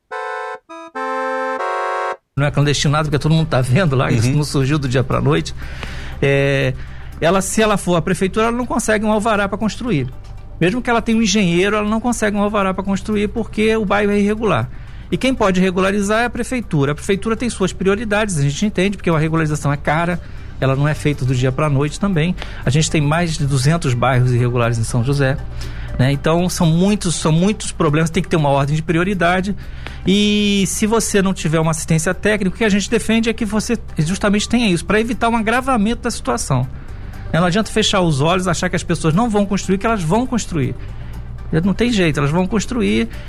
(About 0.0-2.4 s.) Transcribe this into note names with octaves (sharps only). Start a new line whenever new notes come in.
A4 B4 C5 F#5
E4 D#6
C4 A4 C5
F#4 G#4 A#4 C5 C#5 E5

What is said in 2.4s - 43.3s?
não é clandestinado porque todo mundo está vendo lá, uhum. isso não surgiu do dia para a noite. É, ela, se ela for a prefeitura, ela não consegue um alvará para construir. Mesmo que ela tenha um engenheiro, ela não consegue um alvará para construir porque o bairro é irregular. E quem pode regularizar é a prefeitura. A prefeitura tem suas prioridades, a gente entende, porque a regularização é cara, ela não é feita do dia para a noite também. A gente tem mais de 200 bairros irregulares em São José. Né? Então são muitos, são muitos problemas, tem que ter uma ordem de prioridade. E se você não tiver uma assistência técnica, o que a gente defende é que você justamente tenha isso, para evitar um agravamento da situação. Não adianta fechar os olhos, achar que as pessoas não vão construir, que elas vão construir. Não tem jeito, elas vão construir